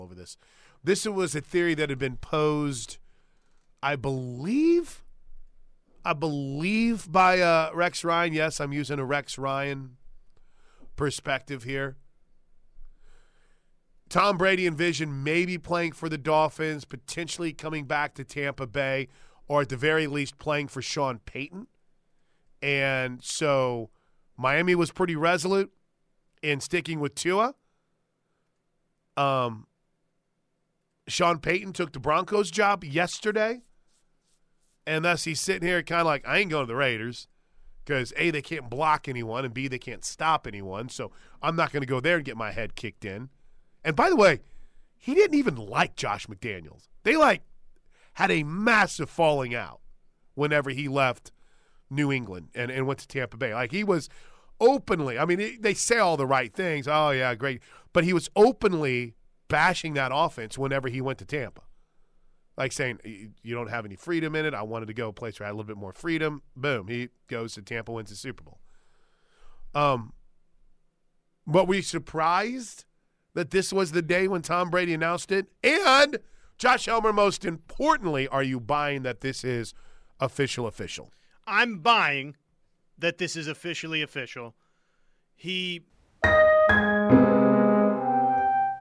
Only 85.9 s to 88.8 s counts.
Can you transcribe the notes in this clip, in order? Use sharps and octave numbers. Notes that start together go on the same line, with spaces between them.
D#5 A#6
G#3 G#6
C3 B3
G5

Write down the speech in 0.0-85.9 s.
over this. This was a theory that had been posed, I believe, I believe by uh, Rex Ryan. Yes, I'm using a Rex Ryan perspective here. Tom Brady envisioned maybe playing for the Dolphins, potentially coming back to Tampa Bay, or at the very least playing for Sean Payton. And so Miami was pretty resolute in sticking with Tua. Um, Sean Payton took the Broncos job yesterday. And thus he's sitting here kind of like, I ain't going to the Raiders because A, they can't block anyone, and B, they can't stop anyone. So I'm not going to go there and get my head kicked in. And by the way, he didn't even like Josh McDaniels. They like had a massive falling out whenever he left New England and, and went to Tampa Bay. Like he was openly, I mean, they say all the right things. Oh, yeah, great. But he was openly bashing that offense whenever he went to Tampa. Like saying, you don't have any freedom in it. I wanted to go a place where I had a little bit more freedom. Boom. He goes to Tampa, wins the Super Bowl. Um, but we surprised that this was the day when Tom Brady announced it? And Josh Helmer, most importantly, are you buying that this is official official? I'm buying that this is officially official. He